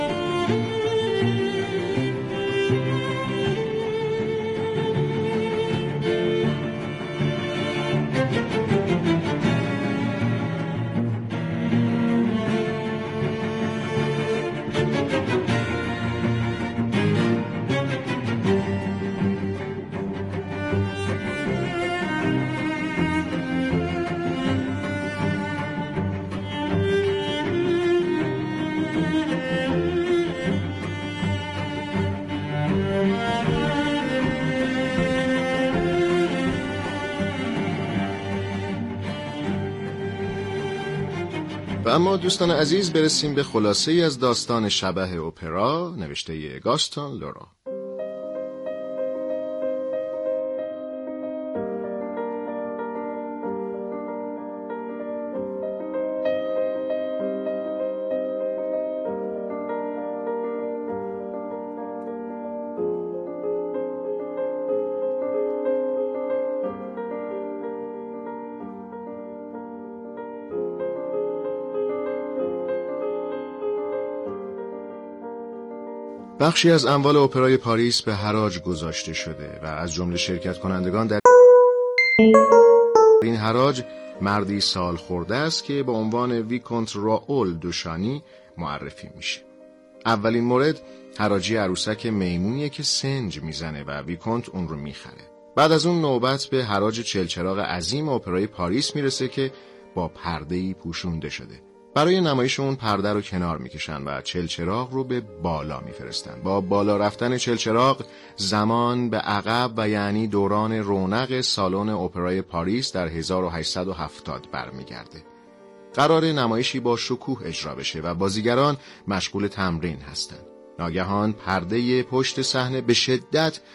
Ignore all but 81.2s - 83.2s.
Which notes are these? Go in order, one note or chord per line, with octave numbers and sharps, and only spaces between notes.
B4
C7
A3
C#5
A#4
A4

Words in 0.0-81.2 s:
و اما دوستان عزیز برسیم به خلاصه ای از داستان شبه اپرا نوشته گاستون لورا بخشی از اموال اپرای پاریس به حراج گذاشته شده و از جمله شرکت کنندگان در